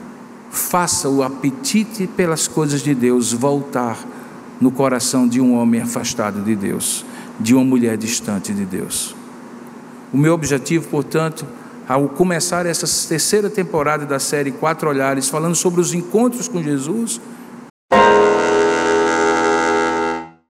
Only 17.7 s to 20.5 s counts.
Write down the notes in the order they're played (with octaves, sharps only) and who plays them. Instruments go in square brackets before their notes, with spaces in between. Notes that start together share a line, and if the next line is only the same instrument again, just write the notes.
[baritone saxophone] E2 [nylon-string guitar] D3 G#3 A#3 [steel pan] C5 F5 A#5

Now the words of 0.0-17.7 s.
faça o apetite pelas coisas de Deus voltar no coração de um homem afastado de Deus, de uma mulher distante de Deus. O meu objetivo, portanto, ao começar essa terceira temporada da série Quatro Olhares, falando sobre os encontros com Jesus,